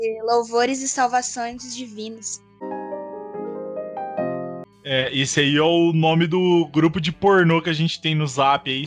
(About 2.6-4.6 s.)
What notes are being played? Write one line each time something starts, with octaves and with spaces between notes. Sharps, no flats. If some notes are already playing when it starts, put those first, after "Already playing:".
Already playing: G3 C4 D#4 A#5
G#5
D5
G#4
F3 G#3 C4 D#4 G#4
A#4
C5
C5
D#5
G5
C3 F3 C4 F4 D#5